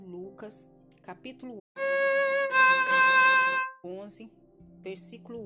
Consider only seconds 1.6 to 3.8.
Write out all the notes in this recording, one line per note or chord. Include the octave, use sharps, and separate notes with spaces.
C#5
C5
C5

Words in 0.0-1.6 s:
Lucas, capítulo